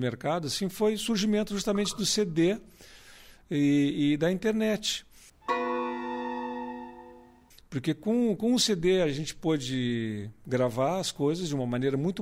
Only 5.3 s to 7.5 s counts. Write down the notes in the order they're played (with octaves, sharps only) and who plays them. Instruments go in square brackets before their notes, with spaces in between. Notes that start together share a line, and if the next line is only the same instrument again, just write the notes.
[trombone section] B3 [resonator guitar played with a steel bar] F4 A#4 B4 [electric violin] A5 A#5 [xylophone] C#6